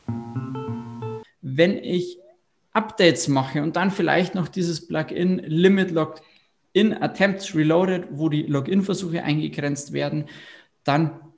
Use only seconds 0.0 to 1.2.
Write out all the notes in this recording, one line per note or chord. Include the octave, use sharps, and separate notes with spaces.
A#2
C3
A4
A#2
A4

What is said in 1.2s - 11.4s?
wenn ich Updates mache und dann vielleicht noch dieses Plugin Limit Login Attempts Reloaded, wo die Login-Versuche eingegrenzt werden, dann